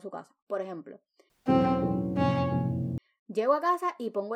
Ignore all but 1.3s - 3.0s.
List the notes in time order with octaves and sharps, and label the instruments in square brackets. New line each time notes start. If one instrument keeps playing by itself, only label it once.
[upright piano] E2 B2 F#3 A3 C#4 [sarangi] C4
[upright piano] E2 B2 F#3 A3 C#4
[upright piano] F#1 F2 C3 [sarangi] C#4
[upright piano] F#1 F2 C3